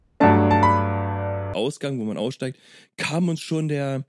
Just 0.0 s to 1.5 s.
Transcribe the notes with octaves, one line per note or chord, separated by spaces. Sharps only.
G2 F#3 A3 D4 A5
A5
B5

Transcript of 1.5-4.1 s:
Ausgang, wo man aussteigt, kam uns schon der